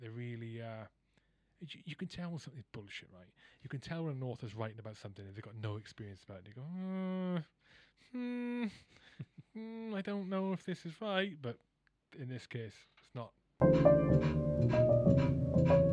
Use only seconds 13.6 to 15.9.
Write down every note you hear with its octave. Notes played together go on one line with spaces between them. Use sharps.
D2 C#3 E3 C5
D5
D#2 D3 C5
B1 A#2
D#5
D5
F#1 E2 C3 C#5
F#1 E2 C3 E3 C5
C#5